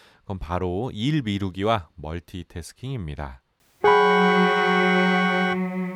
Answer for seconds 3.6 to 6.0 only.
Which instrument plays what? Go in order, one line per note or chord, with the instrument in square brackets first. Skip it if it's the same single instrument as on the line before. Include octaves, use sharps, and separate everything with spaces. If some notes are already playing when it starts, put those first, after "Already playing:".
[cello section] F#3 [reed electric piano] G#4 B5 [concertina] F#5 G5 C#6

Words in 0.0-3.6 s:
그건 바로 일 미루기와 멀티태스킹입니다.